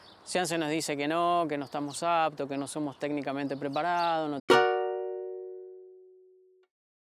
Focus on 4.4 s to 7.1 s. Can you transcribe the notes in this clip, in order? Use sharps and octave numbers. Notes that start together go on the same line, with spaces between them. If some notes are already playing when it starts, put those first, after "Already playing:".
F#4 A#4 D5 F#5